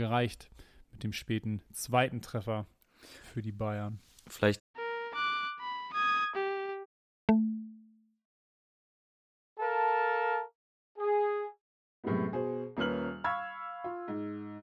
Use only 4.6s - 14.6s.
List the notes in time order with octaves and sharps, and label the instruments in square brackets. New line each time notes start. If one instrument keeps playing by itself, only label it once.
[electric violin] A#4
D6 F#6
B5
D#6 G#6
G4
[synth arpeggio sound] A3
[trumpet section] A4 A#4 F5 A5
G#4
[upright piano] F#2 A2 C3 G3 G#3 B3
B2 G#4 C5
D#1 A#3 C#4 B4 F6 F#7
F5 B5 C#6 E6 G#6
F4
G#2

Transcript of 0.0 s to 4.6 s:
gereicht mit dem späten zweiten Treffer für die Bayern. Vielleicht